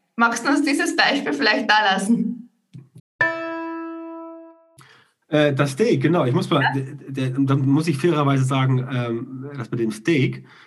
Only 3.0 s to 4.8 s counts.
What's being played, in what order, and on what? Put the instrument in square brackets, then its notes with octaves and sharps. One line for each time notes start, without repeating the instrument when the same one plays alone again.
[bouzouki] E4 [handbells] A6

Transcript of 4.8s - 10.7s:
Äh, das Steak, genau. Ich muss mal, ja? dann muss ich fairerweise sagen, ähm, dass mit dem Steak,